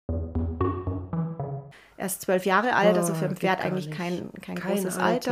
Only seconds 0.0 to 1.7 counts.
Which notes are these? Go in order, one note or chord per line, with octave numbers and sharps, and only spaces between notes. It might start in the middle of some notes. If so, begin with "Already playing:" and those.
E2
E2
F#2 F#4
F#2
E3
C#3